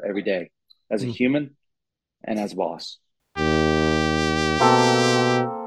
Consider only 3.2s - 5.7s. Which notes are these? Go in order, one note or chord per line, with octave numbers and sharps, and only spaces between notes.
D#2 G4
B2 A#3 C4 A4